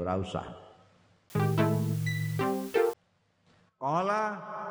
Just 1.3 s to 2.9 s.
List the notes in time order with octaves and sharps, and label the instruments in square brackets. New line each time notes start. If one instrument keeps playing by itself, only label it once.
[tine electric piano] A2 D#3 [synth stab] G#3 G4
[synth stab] G#3 A3 E4
B6
G3 C4 G4
[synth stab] F4 G4 A4 [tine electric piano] A#4